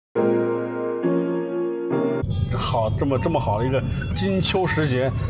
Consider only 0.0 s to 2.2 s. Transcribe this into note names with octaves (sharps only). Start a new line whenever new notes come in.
A#2 G#3 C4 A#4
F3 A#3 C#4
C3 D#3 A#3 C#4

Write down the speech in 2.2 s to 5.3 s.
好，这么这么好的一个金秋时节，